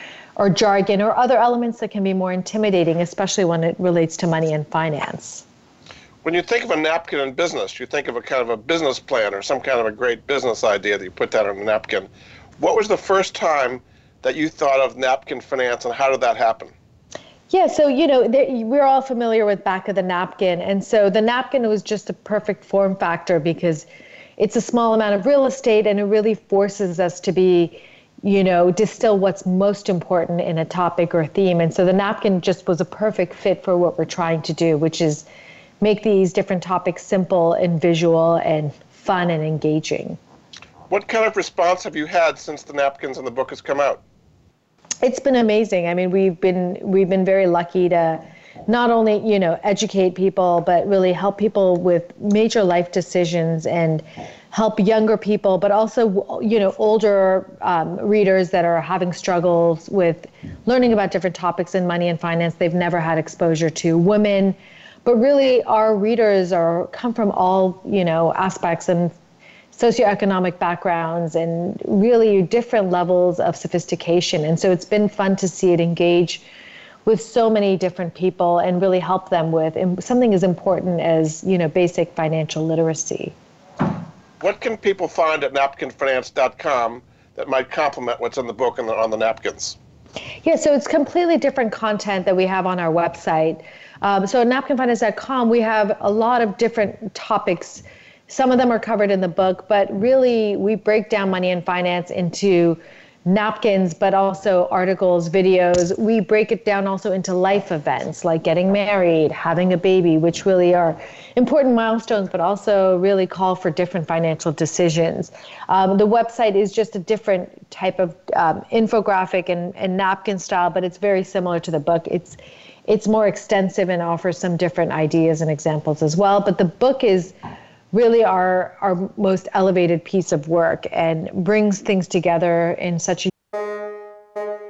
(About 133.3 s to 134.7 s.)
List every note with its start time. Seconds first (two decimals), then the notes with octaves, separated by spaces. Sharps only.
133.53 G#3
134.36 G#3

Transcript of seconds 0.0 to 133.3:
or jargon or other elements that can be more intimidating, especially when it relates to money and finance. When you think of a napkin in business, you think of a kind of a business plan or some kind of a great business idea that you put down on a napkin. What was the first time that you thought of napkin finance and how did that happen? Yeah, so you know we're all familiar with back of the napkin, and so the napkin was just a perfect form factor because it's a small amount of real estate, and it really forces us to be you know, distill what's most important in a topic or theme. And so the napkin just was a perfect fit for what we're trying to do, which is make these different topics simple and visual and fun and engaging. What kind of response have you had since the napkins and the book has come out? It's been amazing. I mean, we've been we've been very lucky to not only you know educate people, but really help people with major life decisions and help younger people, but also you know older um, readers that are having struggles with learning about different topics in money and finance they've never had exposure to. Women, but really our readers are come from all you know aspects and socioeconomic backgrounds and really different levels of sophistication. And so it's been fun to see it engage with so many different people and really help them with something as important as you know basic financial literacy what can people find at napkinfinance.com that might complement what's in the book and on the napkins? Yeah, so it's completely different content that we have on our website. Um, so at napkinfinance.com, we have a lot of different topics. Some of them are covered in the book, but really we break down money and finance into napkins, but also articles, videos. We break it down also into life events like getting married, having a baby, which really are important milestones, but also really call for different financial decisions. Um, the website is just a different type of um, infographic and, and napkin style, but it's very similar to the book. It's it's more extensive and offers some different ideas and examples as well. But the book is really our our most elevated piece of work and brings things together in such a